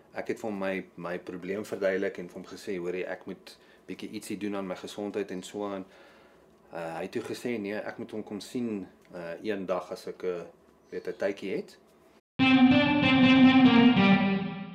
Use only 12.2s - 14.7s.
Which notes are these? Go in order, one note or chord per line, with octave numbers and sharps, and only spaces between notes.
C4
D4
C4
C4
C4
A#3
G3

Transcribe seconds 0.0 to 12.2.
Ek het vir my my probleem verduidelik en vir hom gesê, "Hoerie, ek moet bietjie ietsie doen aan my gesondheid en so aan." Uh hy het toe gesê, "Nee, ek moet hom kom sien uh eendag as ek 'n uh, weet 'n tydjie het."